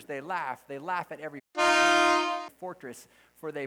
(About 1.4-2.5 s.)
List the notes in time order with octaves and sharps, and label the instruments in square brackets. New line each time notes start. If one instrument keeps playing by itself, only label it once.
[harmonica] D#4 F4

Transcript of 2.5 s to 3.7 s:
fortress, for they